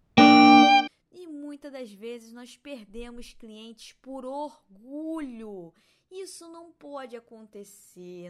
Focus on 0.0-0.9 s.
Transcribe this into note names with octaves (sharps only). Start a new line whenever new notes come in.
A#3 D4 D5 G5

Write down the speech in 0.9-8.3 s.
e muitas das vezes nós perdemos clientes por orgulho. Isso não pode acontecer.